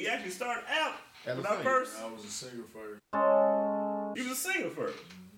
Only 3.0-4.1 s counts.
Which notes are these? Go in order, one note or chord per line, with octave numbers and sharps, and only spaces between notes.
G#3 C#4 A4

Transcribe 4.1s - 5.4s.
he was a singer first.